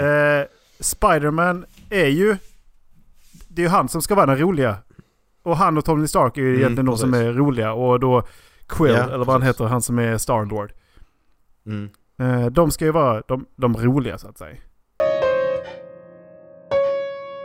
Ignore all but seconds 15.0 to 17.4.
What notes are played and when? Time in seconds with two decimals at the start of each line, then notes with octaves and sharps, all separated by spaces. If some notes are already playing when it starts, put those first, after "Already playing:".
Already playing: C#5 D#5
15.22 C5
16.71 C#5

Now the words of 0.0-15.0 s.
Eh, Spiderman är ju... Det är ju han som ska vara den roliga. Och han och Tony Stark är ju Mm, egentligen de som är roliga. Och då Quill, Ja, eller vad han precis. heter, han som är Starlord. Mm. Eh, de ska ju vara de, de roliga så att säga.